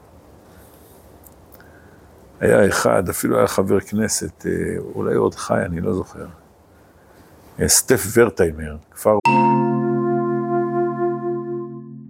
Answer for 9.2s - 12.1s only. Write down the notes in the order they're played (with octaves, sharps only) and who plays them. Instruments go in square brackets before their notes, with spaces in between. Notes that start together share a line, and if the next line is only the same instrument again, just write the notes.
[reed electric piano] C#3 A3 C4 [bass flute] F4 [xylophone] A#5